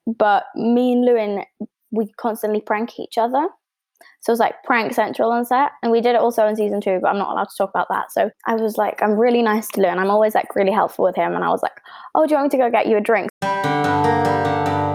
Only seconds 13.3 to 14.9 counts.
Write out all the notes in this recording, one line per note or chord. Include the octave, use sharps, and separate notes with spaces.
G3
D3
G2
A#3
G3
D3
G2